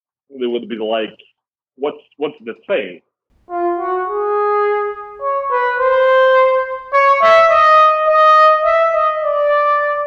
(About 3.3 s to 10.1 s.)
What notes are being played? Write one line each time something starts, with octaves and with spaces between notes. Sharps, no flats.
F4
F#4
G#4
C#5
B4
C5
C#5
E5
D#5
D#5
E5
D#5
D5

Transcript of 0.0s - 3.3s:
they would be like, what's what's the thing?